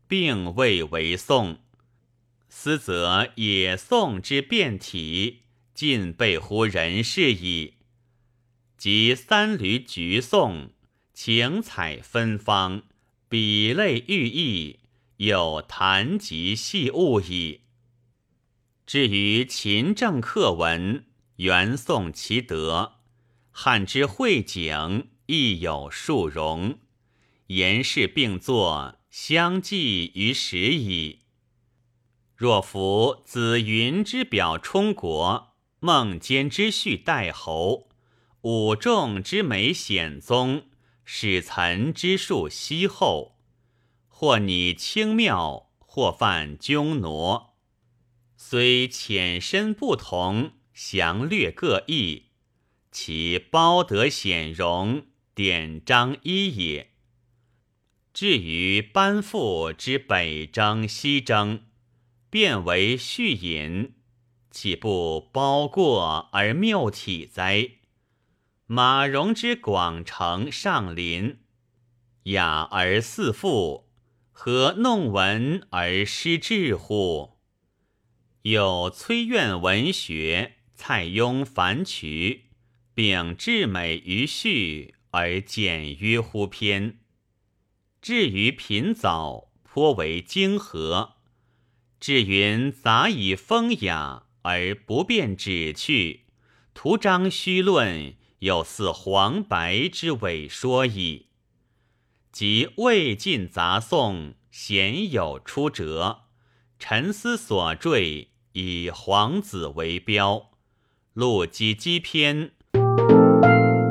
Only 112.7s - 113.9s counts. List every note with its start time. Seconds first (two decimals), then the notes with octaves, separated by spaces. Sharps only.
112.74 A#2 G4
112.98 A#4
113.09 F3 A3 C4 D#4 A4
113.43 A#2 F5